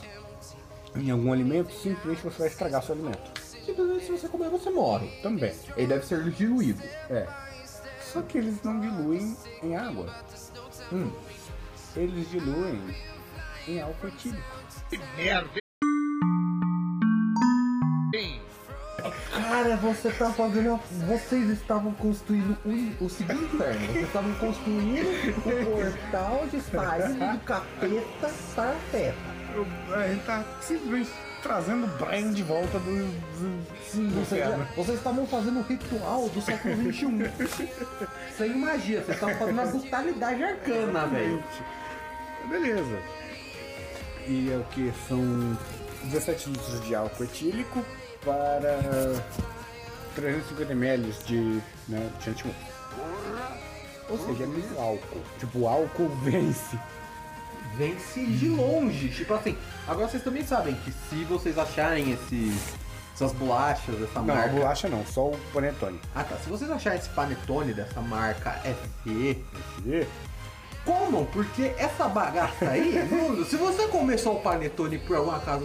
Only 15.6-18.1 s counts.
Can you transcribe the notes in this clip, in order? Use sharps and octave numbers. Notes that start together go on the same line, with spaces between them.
D4 D6
F3
F3
A3
A#5
B3 B5
D#3